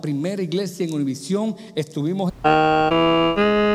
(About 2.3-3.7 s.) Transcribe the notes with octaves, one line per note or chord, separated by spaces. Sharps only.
D#3
E3
G#3